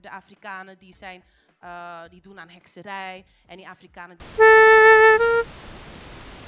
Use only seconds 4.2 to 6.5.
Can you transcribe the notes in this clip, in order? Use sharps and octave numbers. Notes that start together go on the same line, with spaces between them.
A4
A#4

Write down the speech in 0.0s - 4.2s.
de Afrikanen. Die, zijn, die doen aan hekserij en die Afrikanen